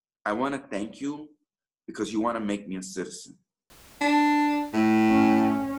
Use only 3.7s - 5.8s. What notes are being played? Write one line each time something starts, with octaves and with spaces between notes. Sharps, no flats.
D4
A2
C#4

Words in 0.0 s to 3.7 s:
I want to thank you because you want to make me a citizen.